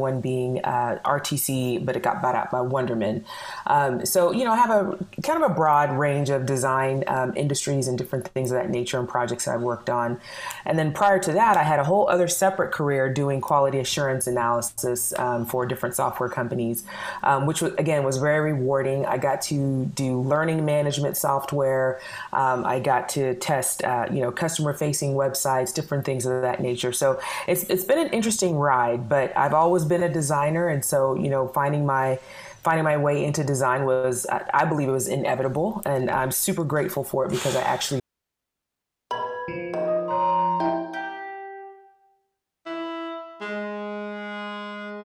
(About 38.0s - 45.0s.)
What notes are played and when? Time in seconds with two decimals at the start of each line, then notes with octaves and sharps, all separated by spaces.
39.11 B4 B5 G#6
39.48 F3
39.74 D#3
39.88 D#6
40.08 C#5 A#5 C6
40.60 E4 G5
40.93 G4
42.66 E4
43.41 G#3